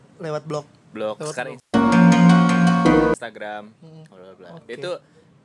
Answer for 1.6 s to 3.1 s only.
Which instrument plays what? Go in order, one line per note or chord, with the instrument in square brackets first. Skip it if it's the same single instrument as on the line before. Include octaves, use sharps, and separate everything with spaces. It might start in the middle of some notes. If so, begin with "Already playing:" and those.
[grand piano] A#3 C#4 [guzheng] F#4
[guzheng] F3
F3
F#4
F3
F#4
[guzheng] D#3 [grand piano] B3 D#4